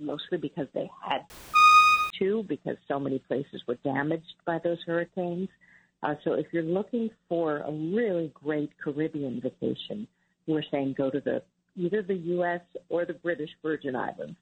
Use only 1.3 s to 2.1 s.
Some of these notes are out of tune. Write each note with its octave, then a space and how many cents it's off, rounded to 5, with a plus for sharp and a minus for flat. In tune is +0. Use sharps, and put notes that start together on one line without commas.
D#6 -5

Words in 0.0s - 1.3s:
mostly because they had